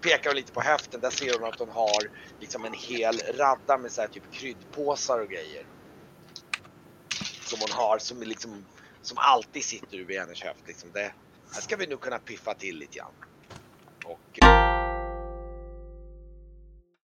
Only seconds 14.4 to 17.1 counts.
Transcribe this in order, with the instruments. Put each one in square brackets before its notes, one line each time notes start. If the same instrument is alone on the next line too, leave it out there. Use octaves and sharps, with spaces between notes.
[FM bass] G#1 [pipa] F3 G4 A#4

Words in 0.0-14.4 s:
pekar hon lite på höften. Där ser hon att hon har liksom en hel radda med så här typ kryddpåsar och grejer. Som hon har som liksom som alltid sitter vid hennes höft. Liksom det, här ska vi nog kunna piffa till lite grann. Och